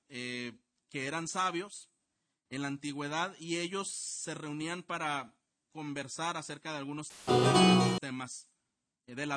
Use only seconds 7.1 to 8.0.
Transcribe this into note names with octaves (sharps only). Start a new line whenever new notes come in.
G#2 B2 D3
C2 C#3 D#4 G4
B1 E4 F#4 F#5 G#5 D#6
A#4